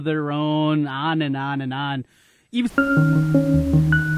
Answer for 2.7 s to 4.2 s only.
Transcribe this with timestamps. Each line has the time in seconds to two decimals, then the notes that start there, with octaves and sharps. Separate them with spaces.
2.78 C#4 F6
2.97 D#3
3.16 D#3
3.35 C#4
3.54 D#2
3.73 D#3
3.92 F#6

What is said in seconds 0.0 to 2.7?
Their Own, on and on and on. You've